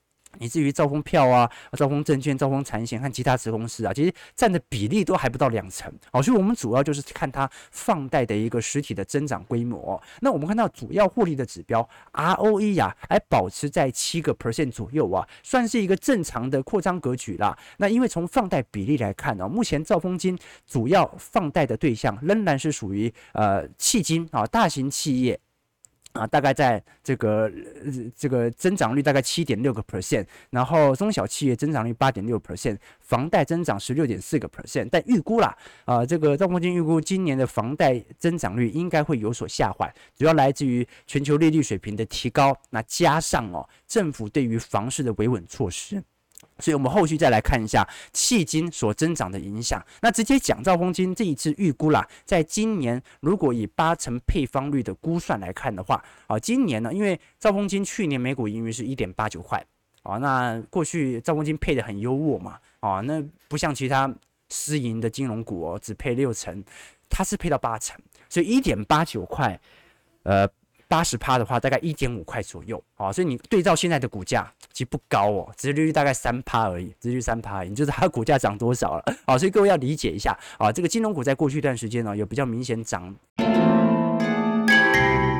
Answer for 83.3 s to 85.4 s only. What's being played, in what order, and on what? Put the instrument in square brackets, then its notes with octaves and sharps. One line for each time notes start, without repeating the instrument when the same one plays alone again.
[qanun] F#3 F4 [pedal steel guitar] A3 [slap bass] A#3
[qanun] E3 C4
G#4 D5 F#5
[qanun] A3 E4 C5 [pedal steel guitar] G4 [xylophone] G#6 C#7 F#7
[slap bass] C2 B2 [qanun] C6 [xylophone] A#6 C7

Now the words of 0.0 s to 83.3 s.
以至于兆丰票啊、兆丰证券、兆丰产险和其他子公司啊，其实占的比例都还不到两成。好，所以我们主要就是看它放贷的一个实体的增长规模。那我们看到主要获利的指标 ROE 呀，还保持在七个 percent 左右啊，算是一个正常的扩张格局啦。那因为从放贷比例来看呢，目前兆丰金主要放贷的对象仍然是属于呃企金啊，大型企业。啊，大概在这个 这个增长率大概七点六个 percent，然后中小企业增长率八点六 percent，房贷增长十六点四个 percent，但预估啦，啊，这个赵国金预估今年的房贷增长率应该会有所下滑，主要来自于全球利率水平的提高，那加上哦，政府对于房市的维稳措施。所以，我们后续再来看一下迄今所增长的影响。那直接讲兆丰金这一次预估啦，在今年如果以八成配方率的估算来看的话，啊，今年呢，因为兆丰金去年每股盈余是一点八九块，啊，那过去兆丰金配得很优渥嘛，啊，那不像其他私营的金融股哦，只配六成，它是配到八成，所以一点八九块，呃。八十趴的话，大概一点五块左右啊，所以你对照现在的股价，其实不高哦，殖利率大概三趴而已，殖利率三趴而已，就知道它股价涨多少了啊，所以各位要理解一下啊，这个金融股在过去一段时间呢，有比较明显涨